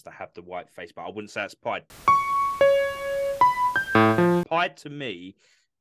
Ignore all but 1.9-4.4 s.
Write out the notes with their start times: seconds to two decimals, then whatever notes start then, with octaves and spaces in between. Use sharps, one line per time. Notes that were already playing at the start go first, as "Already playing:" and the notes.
2.08 C#6
2.61 C#5
3.41 B5
3.76 G6
3.95 A2
4.18 F3